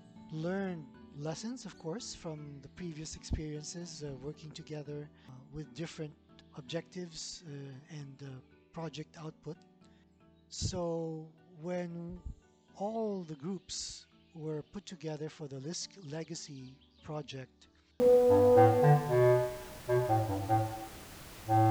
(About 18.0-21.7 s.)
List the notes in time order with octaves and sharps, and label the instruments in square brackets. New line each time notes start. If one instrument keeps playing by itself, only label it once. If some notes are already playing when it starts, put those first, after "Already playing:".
Already playing: [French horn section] B3
[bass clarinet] G2
A2
D3
B2
B2
A2
G2
A2
A2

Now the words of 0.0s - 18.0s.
learned lessons, of course, from the previous experiences uh, working together uh, with different objectives uh, and uh, project output. So when all the groups were put together for the LISC Legacy project,